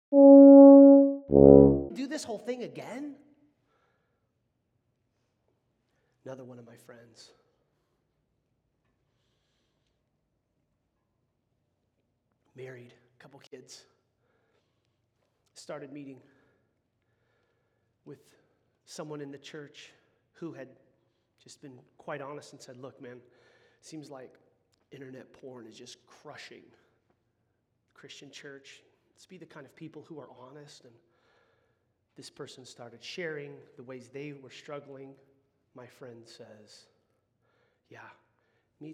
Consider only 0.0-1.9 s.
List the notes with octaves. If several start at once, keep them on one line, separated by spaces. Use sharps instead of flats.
C#4
C#2